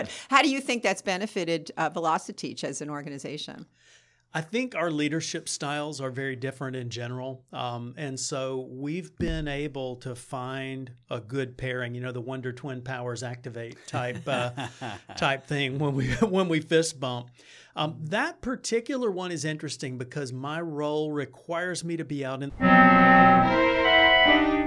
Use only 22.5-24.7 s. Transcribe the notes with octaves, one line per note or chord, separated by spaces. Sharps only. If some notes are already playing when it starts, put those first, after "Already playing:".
B2 F3 F#3 C4
E4 A#4 C5
E5 F#5 B5
D4 D#4 G4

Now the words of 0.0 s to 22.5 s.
but how do you think that's benefited uh, VelociTeach as an organization? I think our leadership styles are very different in general. Um, and so we've been able to find a good pairing, you know, the Wonder Twin Powers activate type uh, type thing when we when we fist bump. Um, that particular one is interesting because my role requires me to be out in